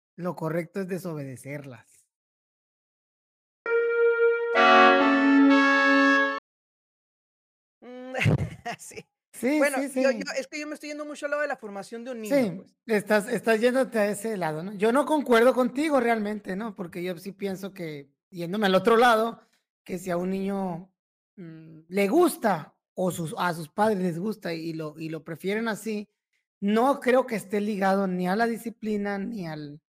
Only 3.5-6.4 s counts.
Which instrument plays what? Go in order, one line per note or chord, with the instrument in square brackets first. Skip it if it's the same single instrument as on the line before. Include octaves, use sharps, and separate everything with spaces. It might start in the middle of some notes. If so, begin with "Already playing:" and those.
[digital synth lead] A#4
[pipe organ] A#3 C#4 F#4 [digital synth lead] E5
[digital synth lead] C#4 [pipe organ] A4
[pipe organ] A4 C#5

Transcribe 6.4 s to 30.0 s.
Mm, sí. Sí, bueno, sí, es que yo me estoy yendo mucho al lado de la formación de un niño. Sí, pues. estás, estás yéndote a ese lado, ¿no? Yo no concuerdo contigo realmente, ¿no? Porque yo sí pienso que, yéndome al otro lado, que si a un niño mm, le gusta o sus, a sus padres les gusta y lo, y lo prefieren así, no creo que esté ligado ni a la disciplina ni al...